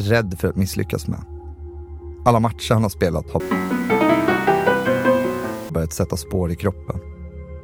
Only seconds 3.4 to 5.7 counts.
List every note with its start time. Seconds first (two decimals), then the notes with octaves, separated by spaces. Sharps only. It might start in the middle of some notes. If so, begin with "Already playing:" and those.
Already playing: F#2 F#3
3.51 F#2
3.70 B3
3.90 C2 A4
4.01 D#4
4.09 C3 E4
4.28 C2 F#4
4.47 E3 G4
4.67 C2 B4
4.85 B2 C5
5.05 B3 C5
5.24 F#3
5.43 A2